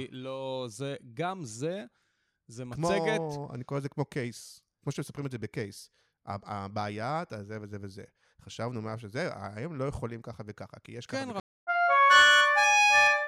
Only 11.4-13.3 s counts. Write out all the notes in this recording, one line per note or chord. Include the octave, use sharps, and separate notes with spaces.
F5
C#5
D5 C#6 F#6
G#5
D5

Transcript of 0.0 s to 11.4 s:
לא זה, גם זה, זה כמו, מצגת. אני קורא לזה כמו קייס, כמו שמספרים את זה בקייס. הבעיה, אתה זה וזה וזה. חשבנו מה שזה, היום לא יכולים ככה וככה, כי יש ככה כן, וככה.